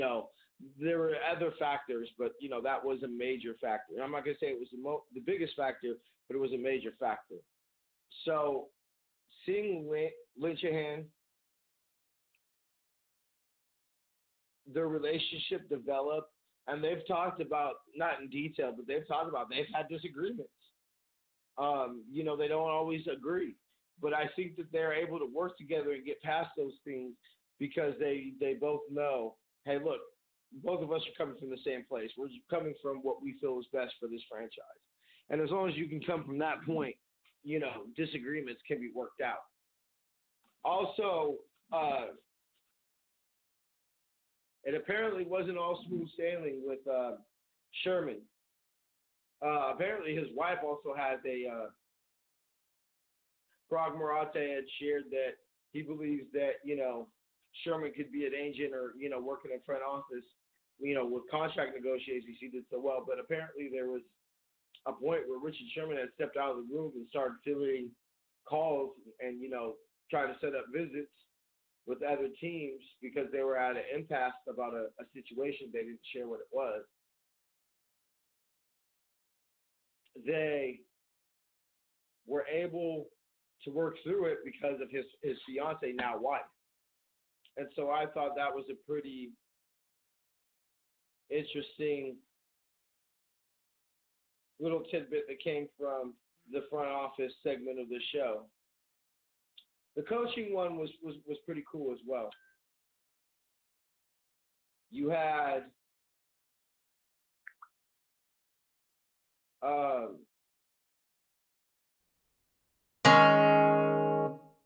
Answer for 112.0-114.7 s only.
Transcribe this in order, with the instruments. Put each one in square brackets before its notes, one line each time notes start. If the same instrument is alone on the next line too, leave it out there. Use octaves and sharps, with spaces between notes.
[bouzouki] D#3 G#3 C#4